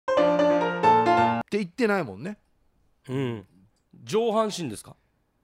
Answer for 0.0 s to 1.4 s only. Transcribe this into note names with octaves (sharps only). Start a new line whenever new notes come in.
C5
F3 D4 D5
D4 D5
F3
A#4 A#5
A#2 A4 A5
F4 F5
A#2 A5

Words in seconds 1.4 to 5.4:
って言ってないもんね。うん。上半身ですか？